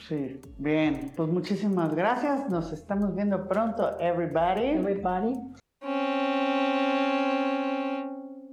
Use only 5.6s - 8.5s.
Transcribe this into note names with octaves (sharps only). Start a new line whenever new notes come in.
C4 C#4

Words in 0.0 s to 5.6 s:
Sí, bien. Pues muchísimas gracias. Nos estamos viendo pronto, everybody. Everybody.